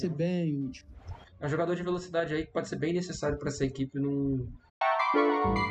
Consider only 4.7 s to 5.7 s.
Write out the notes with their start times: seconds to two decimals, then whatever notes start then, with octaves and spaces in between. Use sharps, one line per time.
4.81 E5 F#5 G5 A5 A#5 C#6
4.99 E5 B5 C6 D6 C7
5.14 D4 F4 A4 B4 B5 C#6
5.29 F#5 A#5 C#6
5.44 A1 G2
5.56 B5 D6 C7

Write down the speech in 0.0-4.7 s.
Ser é. bem útil. É um jogador de velocidade aí que pode ser bem necessário para essa equipe num,